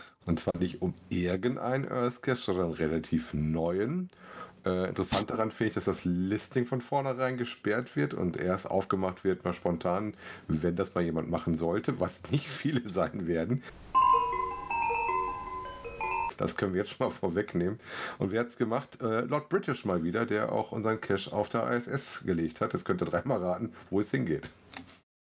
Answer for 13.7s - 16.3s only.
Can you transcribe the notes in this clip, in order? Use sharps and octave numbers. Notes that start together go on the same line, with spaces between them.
D4 C6
B5
A#4 C6
F#4
D4
D4 A#5
A5
A#4
A#5
F#4
D4
F#4
C#5
A#4
F#4 A5
A#5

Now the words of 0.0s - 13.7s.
Und zwar nicht um irgendeinen Earth Cache, sondern einen relativ neuen. Äh, interessant daran finde ich, dass das Listing von vornherein gesperrt wird und erst aufgemacht wird, mal spontan, wenn das mal jemand machen sollte, was nicht viele sein werden.